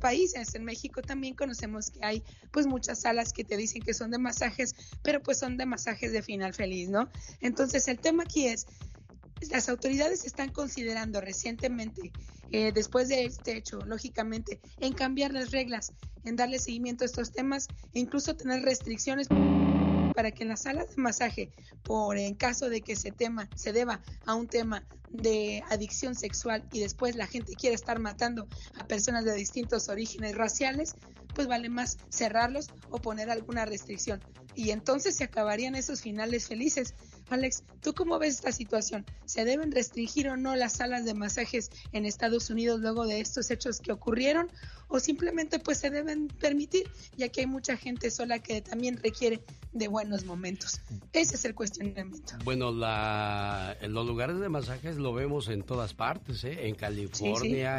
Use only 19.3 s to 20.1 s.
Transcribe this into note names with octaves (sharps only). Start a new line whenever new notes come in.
E2 G3 C#4 D4